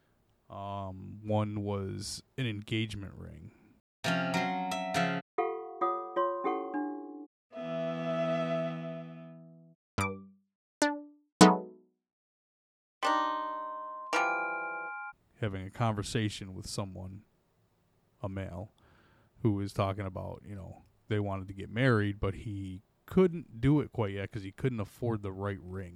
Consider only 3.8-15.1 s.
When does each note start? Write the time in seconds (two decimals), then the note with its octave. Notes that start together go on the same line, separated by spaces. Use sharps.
4.04 C3 F3 C#4
4.34 F#3 C6
4.71 E5
4.94 C#3 F3 E5
5.38 F4 G4 A4 F5 F#5 C#6
5.81 F4 C#5 F#5 D6 D#6
6.16 F4 C#5 C6
6.44 C#4 E4 G4 A4 F#5 C#6
6.74 D4
7.54 E3 B3 E5
9.98 G2 D6
10.82 D4
11.41 F#3 G#3 B3 D#4 A4 E5
13.03 G3 D4 D#4 C6
14.13 E3 F3 G3 G#5 F6 D7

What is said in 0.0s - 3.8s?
Um one was an engagement ring